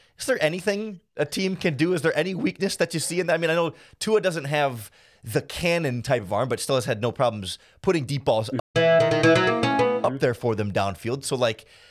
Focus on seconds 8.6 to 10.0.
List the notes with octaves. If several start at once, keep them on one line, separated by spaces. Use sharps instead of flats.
E3
D#3
D#3
E3
F#3
A#3
C#4
B3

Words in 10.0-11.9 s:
up there for them downfield. So like,